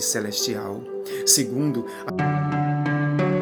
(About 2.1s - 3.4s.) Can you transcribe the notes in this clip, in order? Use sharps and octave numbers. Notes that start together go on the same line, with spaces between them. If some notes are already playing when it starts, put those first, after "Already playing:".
Already playing: F#2
D3
D3
D3
F#3